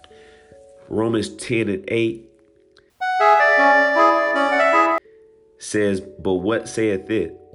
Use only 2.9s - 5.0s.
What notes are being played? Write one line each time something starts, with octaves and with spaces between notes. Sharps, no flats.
F#5
G#4 E5
D5
C#4
E4 G#4
C#4 D5
F#5
E5
E4 G#4